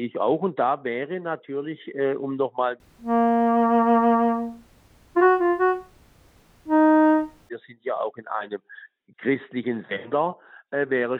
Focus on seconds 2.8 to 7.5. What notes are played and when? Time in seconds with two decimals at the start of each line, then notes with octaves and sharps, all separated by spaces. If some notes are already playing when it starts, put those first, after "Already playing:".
3.02 A#3
5.16 F4
5.22 F#4
5.40 F4
5.58 F#4
6.68 D#4